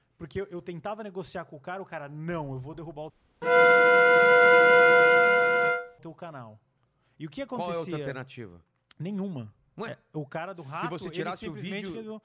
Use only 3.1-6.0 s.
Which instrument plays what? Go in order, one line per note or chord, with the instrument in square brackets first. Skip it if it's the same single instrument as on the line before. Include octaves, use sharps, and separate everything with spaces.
[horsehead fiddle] B4 F5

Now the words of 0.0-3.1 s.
porque eu, eu tentava negociar com o cara, o cara, não, eu vou derrubar o